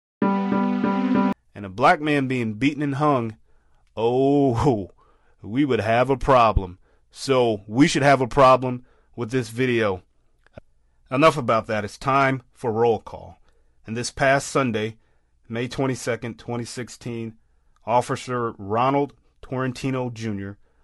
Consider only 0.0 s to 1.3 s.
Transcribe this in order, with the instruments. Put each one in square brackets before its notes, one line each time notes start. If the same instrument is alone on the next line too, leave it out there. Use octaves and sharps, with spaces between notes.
[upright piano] G3 [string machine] B3
[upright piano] G3 [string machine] B3
[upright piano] G3 [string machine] C4
[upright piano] G3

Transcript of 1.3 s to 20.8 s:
and a black man being beaten and hung, oh, we would have a problem. So we should have a problem with this video. Enough about that. It's time for roll call. And this past Sunday, May 22nd, 2016, Officer Ronald Tarentino Jr.